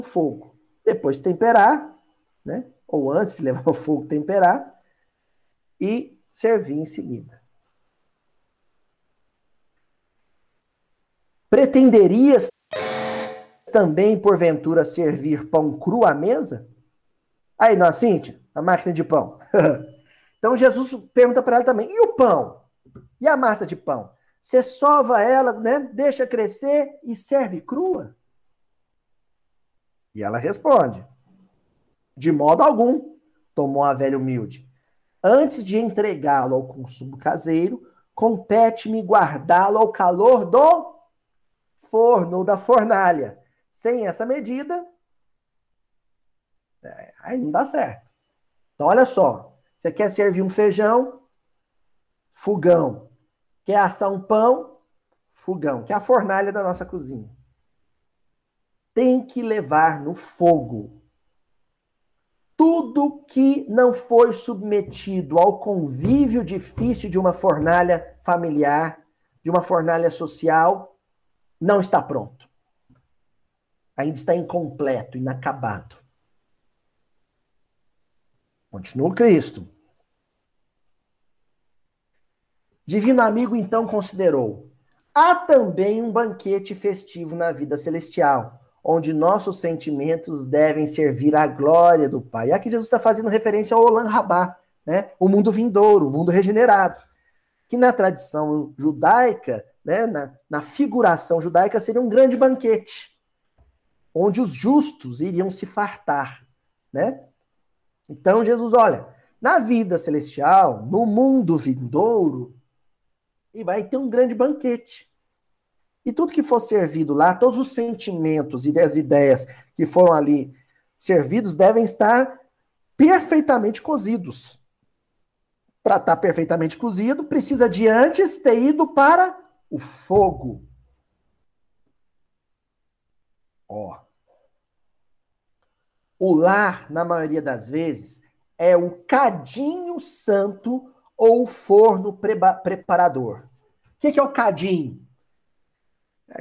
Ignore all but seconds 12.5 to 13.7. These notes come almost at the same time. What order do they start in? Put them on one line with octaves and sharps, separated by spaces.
D#5 C5 A4 F#5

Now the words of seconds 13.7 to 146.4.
também, porventura, servir pão cru à mesa? Aí, nós, Cíntia, a máquina de pão. então Jesus pergunta para ela também: e o pão? E a massa de pão? Você sova ela, né? Deixa crescer e serve crua? E ela responde: De modo algum, tomou a velha humilde. Antes de entregá-lo ao consumo caseiro, compete-me guardá-lo ao calor do forno ou da fornalha. Sem essa medida, é, aí não dá certo. Então, olha só. Você quer servir um feijão? Fogão. Quer assar um pão? Fogão, que é a fornalha da nossa cozinha. Tem que levar no fogo. Tudo que não foi submetido ao convívio difícil de uma fornalha familiar, de uma fornalha social, não está pronto. Ainda está incompleto, inacabado. Continua Cristo. Divino amigo então considerou: há também um banquete festivo na vida celestial, onde nossos sentimentos devem servir à glória do Pai. E aqui Jesus está fazendo referência ao Olam Rabá, né? o mundo vindouro, o mundo regenerado. Que na tradição judaica né, na, na figuração judaica, seria um grande banquete, onde os justos iriam se fartar, né? Então Jesus, olha, na vida celestial, no mundo vindouro, e vai ter um grande banquete. E tudo que for servido lá, todos os sentimentos e as ideias que foram ali servidos devem estar perfeitamente cozidos. Para estar perfeitamente cozido, precisa de antes ter ido para o fogo. Ó. O lar, na maioria das vezes, é o cadinho santo ou o forno preparador. O que, que é o cadinho? É